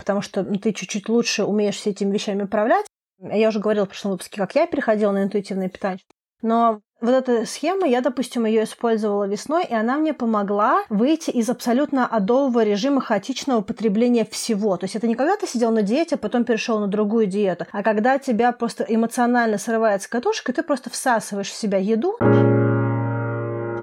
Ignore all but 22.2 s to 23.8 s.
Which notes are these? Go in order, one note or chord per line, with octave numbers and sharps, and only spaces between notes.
A#2 G#3 C#4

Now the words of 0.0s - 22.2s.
потому что ты чуть-чуть лучше умеешь все этими вещами управлять. Я уже говорила в прошлом выпуске, как я переходила на интуитивное питание. Но вот эта схема, я, допустим, ее использовала весной, и она мне помогла выйти из абсолютно адового режима хаотичного потребления всего. То есть это не когда ты сидел на диете, а потом перешел на другую диету, а когда тебя просто эмоционально срывает с катушек, и ты просто всасываешь в себя еду,